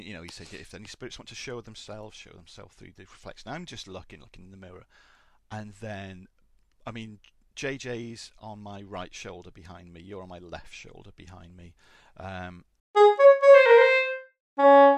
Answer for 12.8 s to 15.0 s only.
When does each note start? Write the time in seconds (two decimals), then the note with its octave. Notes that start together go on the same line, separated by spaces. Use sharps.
12.96 G#4
13.19 C#5
13.42 C#5
13.54 C5
13.66 A#4
13.78 C5
14.58 C#4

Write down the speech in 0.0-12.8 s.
You know, he said if any spirits want to show themselves, show themselves through the reflection. I'm just looking, looking in the mirror, and then, I mean, JJ's on my right shoulder behind me. You're on my left shoulder behind me, um,